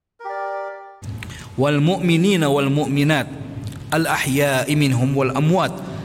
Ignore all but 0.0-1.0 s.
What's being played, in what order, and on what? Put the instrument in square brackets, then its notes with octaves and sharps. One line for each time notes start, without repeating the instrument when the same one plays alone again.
[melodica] A#4
G4
D5